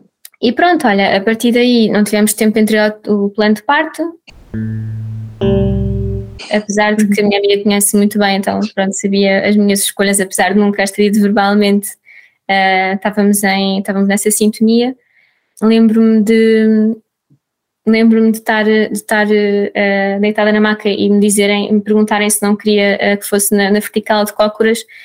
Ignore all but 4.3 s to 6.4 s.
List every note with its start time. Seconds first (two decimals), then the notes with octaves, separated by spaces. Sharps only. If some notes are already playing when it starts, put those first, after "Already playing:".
4.54 A2
5.41 C2 A2 G3